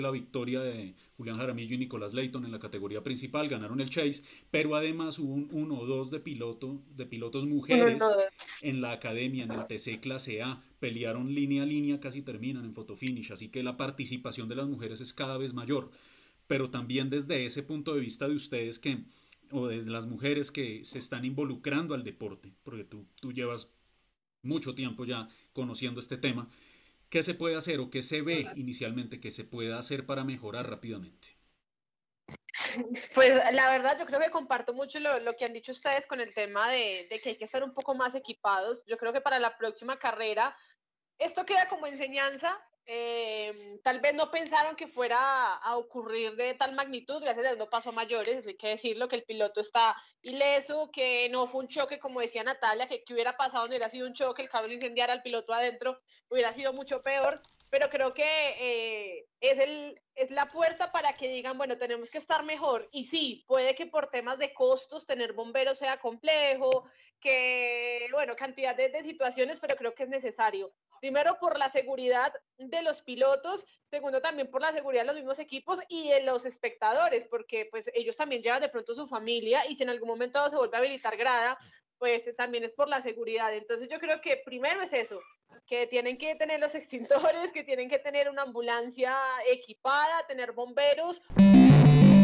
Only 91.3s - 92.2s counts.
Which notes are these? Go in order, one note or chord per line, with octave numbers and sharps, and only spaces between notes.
G3
C4
D3
D3
G3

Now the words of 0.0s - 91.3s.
la victoria de Julián Jaramillo y Nicolás Leighton en la categoría principal, ganaron el Chase, pero además hubo un uno o dos de, piloto, de pilotos mujeres en la academia, en el TC clase A, pelearon línea a línea, casi terminan en fotofinish, así que la participación de las mujeres es cada vez mayor, pero también desde ese punto de vista de ustedes que o de las mujeres que se están involucrando al deporte, porque tú, tú llevas mucho tiempo ya conociendo este tema, ¿qué se puede hacer o qué se ve inicialmente que se pueda hacer para mejorar rápidamente? Pues la verdad yo creo que comparto mucho lo, lo que han dicho ustedes con el tema de, de, que hay que estar un poco más equipados. Yo creo que para la próxima carrera esto queda como enseñanza eh, tal vez no pensaron que fuera a ocurrir de tal magnitud, gracias a Dios no pasó a mayores, eso hay que decirlo, que el piloto está ileso, que no fue un choque, como decía Natalia, que, que hubiera pasado, no hubiera sido un choque, el carro se incendiara al piloto adentro, hubiera sido mucho peor, pero creo que eh, es, el, es la puerta para que digan, bueno, tenemos que estar mejor, y sí, puede que por temas de costos tener bomberos sea complejo, que, bueno, cantidad de situaciones, pero creo que es necesario primero por la seguridad de los pilotos, segundo también por la seguridad de los mismos equipos y de los espectadores, porque pues ellos también llevan de pronto su familia y si en algún momento se vuelve a habilitar grada, pues también es por la seguridad. Entonces yo creo que primero es eso, que tienen que tener los extintores, que tienen que tener una ambulancia equipada, tener bomberos